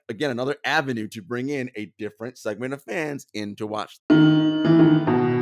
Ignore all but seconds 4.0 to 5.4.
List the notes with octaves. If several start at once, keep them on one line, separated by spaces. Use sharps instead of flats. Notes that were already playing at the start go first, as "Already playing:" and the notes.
D#3
E3
D#3
B2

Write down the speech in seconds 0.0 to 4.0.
again another avenue to bring in a different segment of fans in to watch